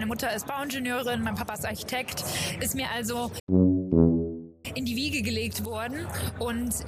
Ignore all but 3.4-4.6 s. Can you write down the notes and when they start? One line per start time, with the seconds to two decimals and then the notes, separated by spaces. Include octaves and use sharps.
3.50 F#2
3.92 E2